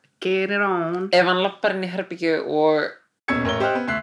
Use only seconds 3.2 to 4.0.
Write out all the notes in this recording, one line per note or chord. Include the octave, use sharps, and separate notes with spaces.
D#1 B2 C#4 E6 G#6 C#7
A1 A#4 C#5 G7
G4 C5 D#5 G5 F6 F#6
B3
D2 E5 F#6 C7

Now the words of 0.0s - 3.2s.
get it on. ef hann lappar inn í herbyggju og